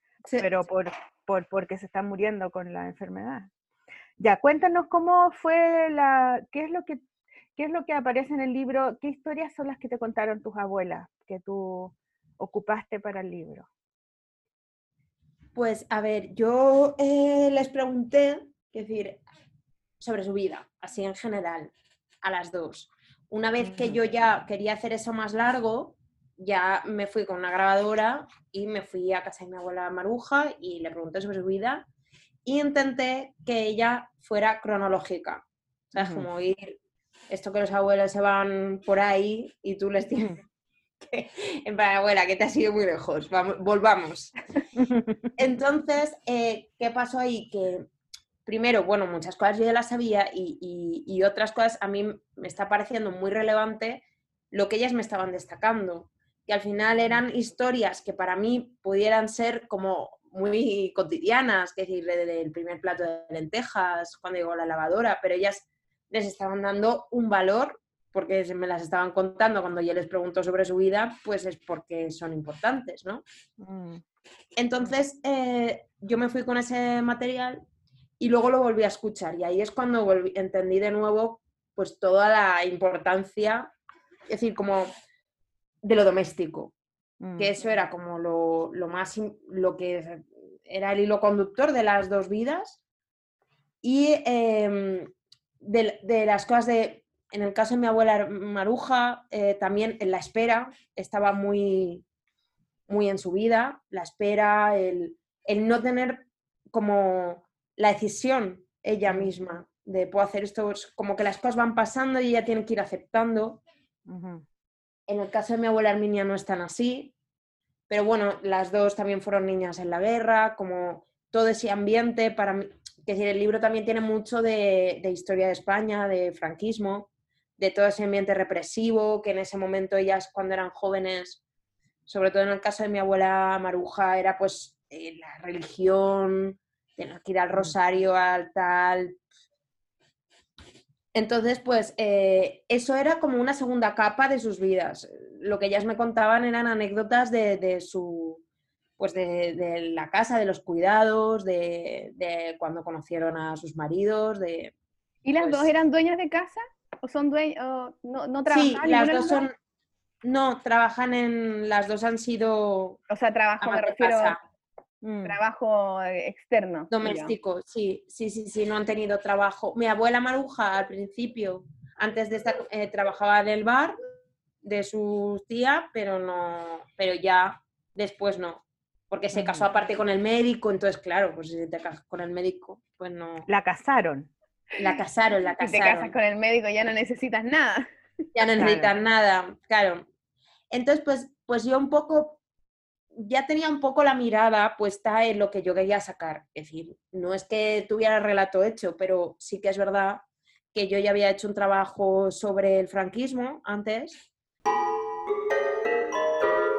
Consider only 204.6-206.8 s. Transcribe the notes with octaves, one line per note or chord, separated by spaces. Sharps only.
F4 A4 G#5 B5 C6
G4 G#4
A4 C#5 E5 F#5 A5
D#4 A#4 F5
D#5 B5 C6
F4 G#4 A4 B4 C5 D#5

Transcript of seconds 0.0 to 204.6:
Sí. pero por, por, porque se están muriendo con la enfermedad. Ya, cuéntanos cómo fue la, qué es lo que, qué es lo que aparece en el libro, qué historias son las que te contaron tus abuelas que tú ocupaste para el libro. Pues a ver, yo eh, les pregunté, es decir, sobre su vida, así en general, a las dos. Una vez que yo ya quería hacer eso más largo, ya me fui con una grabadora y me fui a casa de mi abuela Maruja y le pregunté sobre su vida y intenté que ella fuera cronológica. O sea, es como ir, esto que los abuelos se van por ahí y tú les tienes que, en plan, abuela, que te has ido muy lejos, vamos, volvamos. Entonces, eh, ¿qué pasó ahí? Que primero, bueno, muchas cosas yo ya las sabía y, y- y otras cosas a mí me está pareciendo muy relevante lo que ellas me estaban destacando. Que al final eran historias que para mí pudieran ser como muy cotidianas, que decir, de- del primer plato de lentejas, cuando llegó la lavadora, pero ellas les estaban dando un valor porque me las estaban contando cuando yo les pregunto sobre su vida, pues es porque son importantes, ¿no? Mm, Entonces, eh, yo me fui con ese material y luego lo volví a escuchar. Y ahí es cuando volví- entendí de nuevo pues toda la importancia, es decir, como de lo doméstico, mm, que eso era como lo, lo más, lo que era el hilo conductor de las dos vidas. Y em, de, de las cosas de, en el caso de mi abuela Maruja, eh, también en la espera estaba muy, muy en su vida, la espera, el, el no tener como la decisión ella Mm. misma de puedo hacer esto, es como que las cosas van pasando y ella tiene que ir aceptando. ujú, En el caso de mi abuela Herminia no es tan así, pero bueno, las dos también fueron niñas en la guerra, como todo ese ambiente para mí, que decir, el libro también tiene mucho de, de historia de España, de franquismo, de todo ese ambiente represivo, que en ese momento ellas cuando eran jóvenes, sobre todo en el caso de mi abuela Maruja, era pues eh, la religión, tener que ir al rosario, al tal, entonces, pues eh, eso era como una segunda capa de sus vidas. Lo que ellas me contaban eran anécdotas de, de su, pues de, de la casa, de los cuidados, de, de cuando conocieron a sus maridos, de... ¿Y las Pues- dos eran dueñas de casa? ¿O son dueñas? O no, no Sí, trabajaban? las dos son... No, trabajan en... Las dos han sido O sea, trabajo, me refiero casa, mm, trabajo eh, externo. doméstico, sí, sí, sí, sí, no han tenido trabajo. Mi abuela Maruja al principio, antes de estar, eh, trabajaba en el bar de su tía, pero no, pero ya después no, porque se casó Ujú. aparte con el médico, entonces claro, pues si te casas con el médico, pues no. La casaron. La casaron, la Si te casas casaron. con el médico ya no necesitas nada. Ya no necesitan nada, claro. Entonces, pues, pues yo un poco, ya tenía un poco la mirada puesta en lo que yo quería sacar. Es decir, no es que tuviera el relato hecho, pero sí que es verdad que yo ya había hecho un trabajo sobre el franquismo antes